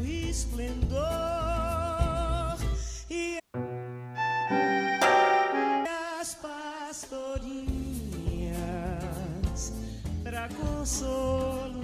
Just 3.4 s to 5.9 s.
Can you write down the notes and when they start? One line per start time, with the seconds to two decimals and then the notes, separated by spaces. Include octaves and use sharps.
3.54 B2
4.17 A5
4.50 G3 B3 C#4 G5 A#6
5.01 B2 F#3 G4 D#5 E6 F6
5.52 C#4 G#4